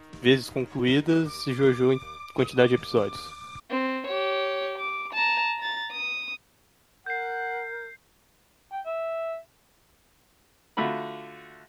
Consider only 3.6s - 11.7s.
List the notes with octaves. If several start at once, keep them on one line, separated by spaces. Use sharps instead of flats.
C4
G4 C#5
D6
A5 A#5
A#5 A6
D#6
A#4 F#5 G6 C7
G5
E5
D3 A3 F4 F#4 B5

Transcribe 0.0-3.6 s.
vezes concluídas, Jojo em quantidade de episódios.